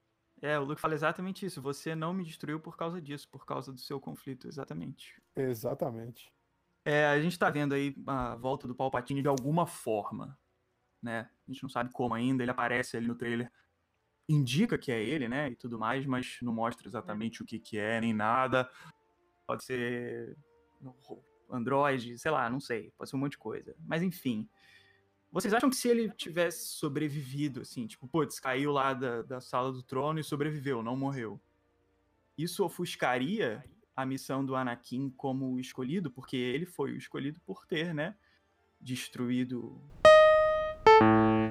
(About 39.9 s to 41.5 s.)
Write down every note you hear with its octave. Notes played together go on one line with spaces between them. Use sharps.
D#5
A4
A2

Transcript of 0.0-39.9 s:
É, o Luke fala exatamente isso. Você não me destruiu por causa disso, por causa do seu conflito, exatamente. Exatamente. É, a gente tá vendo aí a volta do Palpatine de alguma forma, né? A gente não sabe como ainda, ele aparece ali no trailer, indica que é ele, né, e tudo mais, mas não mostra exatamente o que que é, nem nada. Pode ser Android, sei lá, não sei, pode ser um monte de coisa. Mas enfim, vocês acham que se ele tivesse sobrevivido, assim, tipo, putz, caiu lá da, da sala do trono e sobreviveu, não morreu, isso ofuscaria a missão do Anakin como escolhido, porque ele foi o escolhido por ter, né, destruído